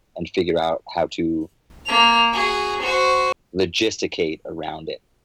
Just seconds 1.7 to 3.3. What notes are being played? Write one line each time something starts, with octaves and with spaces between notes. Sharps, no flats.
A#3 F7
F#4 G#4
F#4 C5